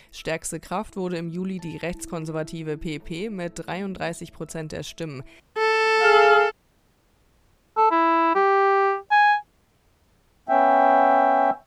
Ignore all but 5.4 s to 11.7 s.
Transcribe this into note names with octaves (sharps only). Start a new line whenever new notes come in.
A4
G#4 F5
A4
E4
G4
G#5
B3 C#4 E5 G5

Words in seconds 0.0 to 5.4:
Stärkste Kraft wurde im Juli die rechtskonservative PP mit 33 Prozent der Stimmen.